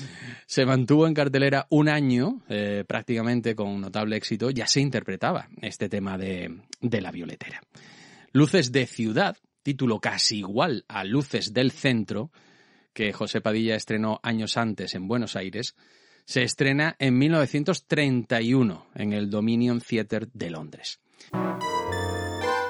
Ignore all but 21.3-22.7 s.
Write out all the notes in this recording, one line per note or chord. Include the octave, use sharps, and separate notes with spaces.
B2 E3 F#3 D4 D#4 F#4
F2 A#3 D#4 B5
F#2 A6
B4 G5 A5 C6